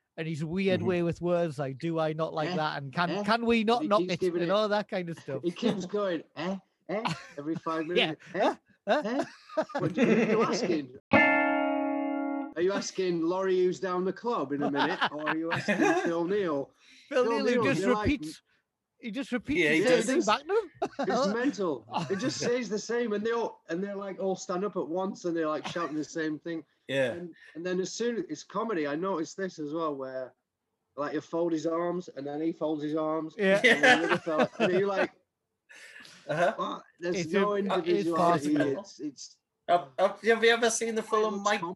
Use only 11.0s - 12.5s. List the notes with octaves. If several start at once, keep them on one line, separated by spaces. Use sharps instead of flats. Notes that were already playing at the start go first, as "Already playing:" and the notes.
C#4 D#4 F5 A5